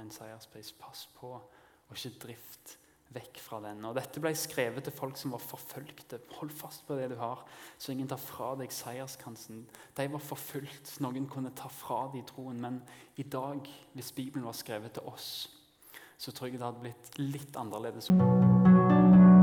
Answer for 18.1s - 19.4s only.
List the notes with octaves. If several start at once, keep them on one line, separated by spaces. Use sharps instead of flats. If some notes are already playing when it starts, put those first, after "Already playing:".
Already playing: F#3
B2
B2
F#3
D4
F#3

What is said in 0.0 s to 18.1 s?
en seierspris. Pass på og ikke drift vekk fra den. Og Dette ble skrevet til folk som var forfølgte. Hold fast på det du har, så ingen tar fra deg seierskransen. De var forfulgt. Noen kunne ta fra dem troen. Men i dag, hvis Bibelen var skrevet til oss, så tror jeg det hadde blitt litt annerledes